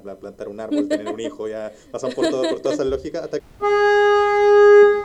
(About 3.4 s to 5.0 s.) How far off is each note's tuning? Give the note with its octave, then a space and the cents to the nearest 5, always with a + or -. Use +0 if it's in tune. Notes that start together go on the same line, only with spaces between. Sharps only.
G#4 -15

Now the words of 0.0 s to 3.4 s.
plantar un árbol, tener un hijo, ya pasamos por, todo, por todas esas lógicas, hasta